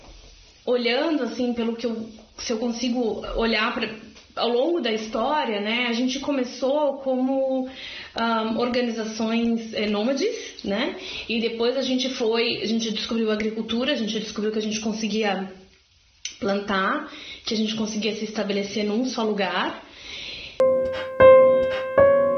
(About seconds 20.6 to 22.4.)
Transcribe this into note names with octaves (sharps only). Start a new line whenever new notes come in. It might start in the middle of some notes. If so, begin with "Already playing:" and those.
Already playing: C5
C5
C#5